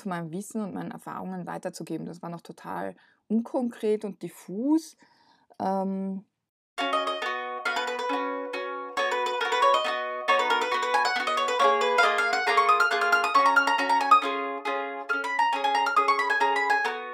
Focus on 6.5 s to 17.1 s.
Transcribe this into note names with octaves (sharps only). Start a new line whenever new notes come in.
C#4 F#4 F5
D#5
D#5
B3 F#4
B3 F#4 F5
B4
B4
B4
C#4 F#4
C#4 F#4
B3 F#4 C#5
B4
B4
B3 F#4 A#4
B4
C#5
D#5
B3 D#4 F#4
B3 D#4 F#4 C#5
B4
A#4
B4
B3 F#4
B4
G#5
F#5
B3 F#4
D#5
C#5
B4
A#3 F4 G#4 C#5
B4
F5
A#3 F4 G#4 D#5
F5
F#5
A#3 F4 G#4 A#5
C#6
D#6
F6
A#3 F4 G#4 F#6
F6
F6
D#6
C#4 F#4 C#6
A#5
F6
A#5
C#4 F#4 A#5
A#5
G#5
D#6
C#4 F4 G#4
C#4 F4 G#4
C#4 G#4 F6
B5
A#5
C#4 G#4 G#5
G#5
A#5
F6
C#4 G#4 D#6
C#6
B5
G#5
C#4 G#4 A#5
B5
G#5
B3 F#4 A#4